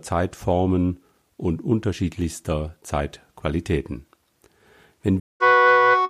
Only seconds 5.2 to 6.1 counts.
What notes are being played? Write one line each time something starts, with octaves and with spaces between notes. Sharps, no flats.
F#4 B4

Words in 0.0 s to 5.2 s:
Zeitformen und unterschiedlichster Zeitqualitäten. Wenn